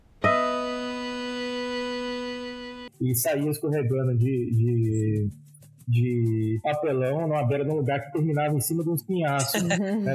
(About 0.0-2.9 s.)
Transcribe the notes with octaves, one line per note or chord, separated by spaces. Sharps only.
B3 B4 D#5 E5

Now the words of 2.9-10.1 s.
E saía escorregando de, de de papelão numa beira de um lugar que terminava em cima de uns pinhaços, né,